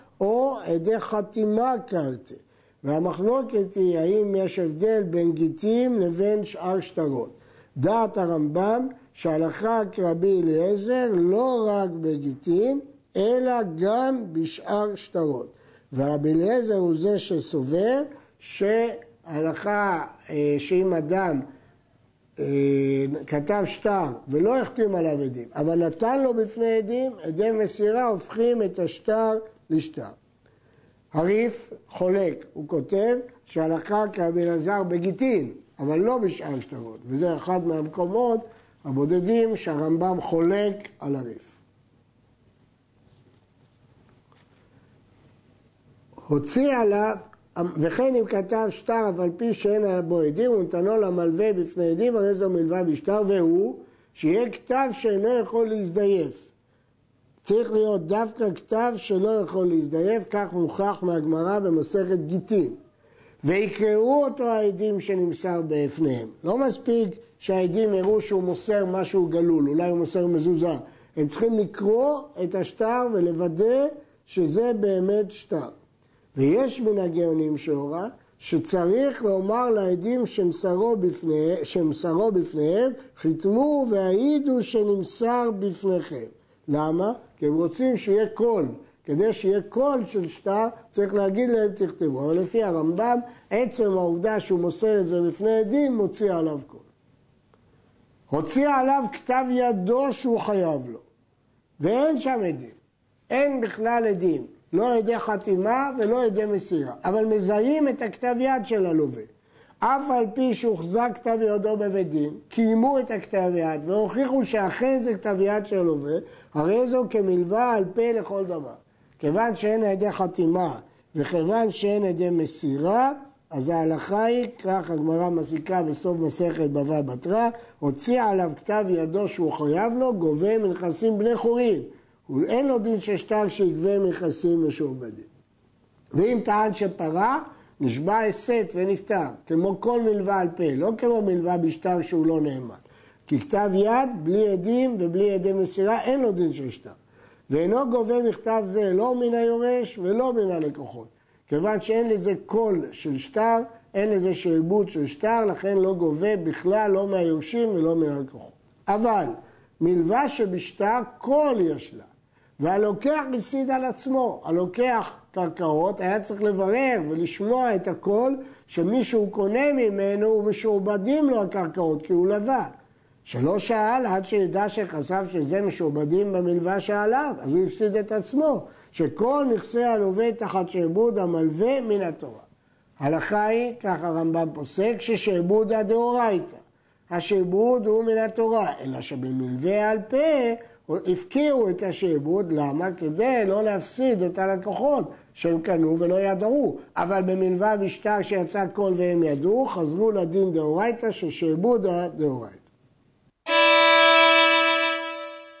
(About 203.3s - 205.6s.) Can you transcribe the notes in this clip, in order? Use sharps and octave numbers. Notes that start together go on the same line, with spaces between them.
E4 D5